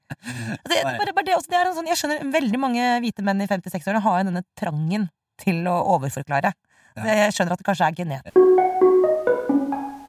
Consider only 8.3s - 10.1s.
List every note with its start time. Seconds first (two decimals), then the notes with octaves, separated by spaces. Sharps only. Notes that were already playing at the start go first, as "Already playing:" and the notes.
8.36 F#4
8.58 F#5
8.81 F#4
9.04 D#5
9.27 B4
9.49 C#4
9.72 G#5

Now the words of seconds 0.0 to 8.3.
Altså, det, bare, bare det, også, det er en sånn, jeg skjønner Veldig mange hvite menn i 50-60-årene har jo denne trangen til å overforklare. Jeg skjønner at det kanskje er genetisk.